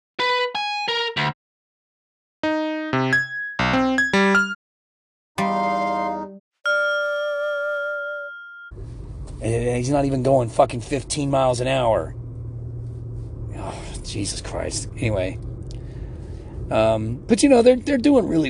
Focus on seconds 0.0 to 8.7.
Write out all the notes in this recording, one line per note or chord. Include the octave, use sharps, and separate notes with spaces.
B4
G#5
A#4
D2
D#4
C3
G#6
B1
C4
G#6
G3
F6
E2 G3 D#4 F5 C6
D5 F6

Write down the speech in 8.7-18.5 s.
And he's not even going fucking 15 miles an hour. Oh, Jesus Christ. Anyway. Um, but you know, they're, they're doing really